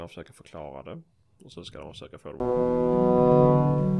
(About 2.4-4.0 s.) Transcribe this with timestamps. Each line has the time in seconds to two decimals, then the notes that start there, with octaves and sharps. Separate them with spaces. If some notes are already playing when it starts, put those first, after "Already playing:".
Already playing: B2
2.57 E3
2.93 F#3
2.97 E3
3.18 D3
3.31 D3
3.38 C#3
3.58 D3
3.78 F#3